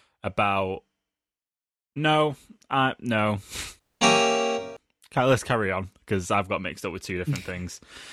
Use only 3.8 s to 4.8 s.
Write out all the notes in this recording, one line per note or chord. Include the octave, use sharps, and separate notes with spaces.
A#3 C#4 G4 A#4 E5 G#5